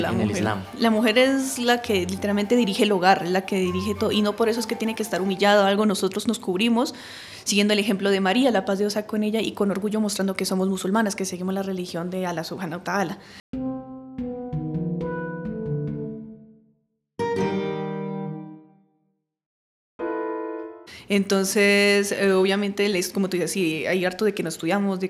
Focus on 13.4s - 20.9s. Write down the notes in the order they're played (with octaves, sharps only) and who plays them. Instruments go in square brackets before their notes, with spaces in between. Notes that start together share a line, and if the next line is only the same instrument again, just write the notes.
[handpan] C4
B3
D#3
F3
B4
A3
D3
A3
[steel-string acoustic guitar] A#4
D#3 G3 G4
[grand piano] E4 F4 A4 B4 D#5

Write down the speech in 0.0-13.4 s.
la en mujer. el Islam. La mujer es la que literalmente dirige el hogar, la que dirige todo, y no por eso es que tiene que estar humillada o algo, nosotros nos cubrimos siguiendo el ejemplo de María, la paz de Dios con ella y con orgullo mostrando que somos musulmanas, que seguimos la religión de Allah subhanahu wa ta'ala.